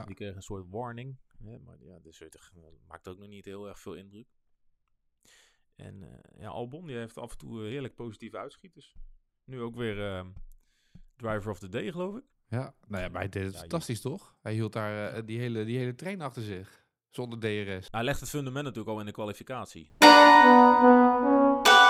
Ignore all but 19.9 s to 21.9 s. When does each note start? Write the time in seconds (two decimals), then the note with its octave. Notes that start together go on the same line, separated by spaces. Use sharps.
20.02 D4 B4 F#5 A#5
20.43 B3
20.83 B3
21.24 C#4
21.65 G4 B4 F#5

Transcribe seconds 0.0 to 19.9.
Die kreeg een soort warning. Hè? Maar ja, dus het maakt ook nog niet heel erg veel indruk. En eh, ja, Albon, die heeft af en toe eh, heerlijk positieve uitschieters. Nu ook weer eh, driver of the day, geloof ik. Ja, nou ja, maar hij deed het Ja, fantastisch, toch? Hij hield daar eh, die, hele, die hele trein achter zich. Zonder DRS. Hij legt het fundament natuurlijk al in de kwalificatie.